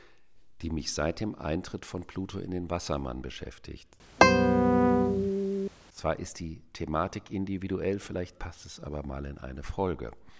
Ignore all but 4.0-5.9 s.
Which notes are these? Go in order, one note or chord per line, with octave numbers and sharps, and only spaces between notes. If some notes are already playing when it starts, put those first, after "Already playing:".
B1 F#2 G3 B3 C5